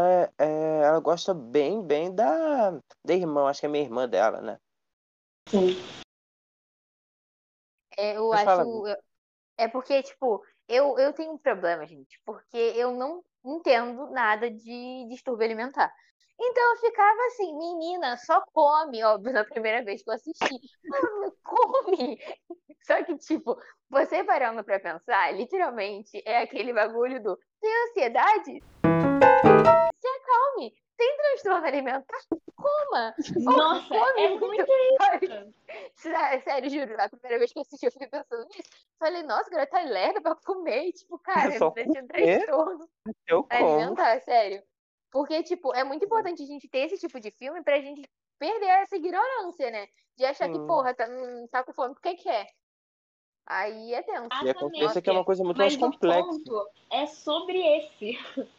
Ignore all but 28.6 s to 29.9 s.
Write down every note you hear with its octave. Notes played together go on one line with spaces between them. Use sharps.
E3
C#4
B4 C5 G#5 A5
D#3 A3 G4 G#4 B4
E5 A#5 E6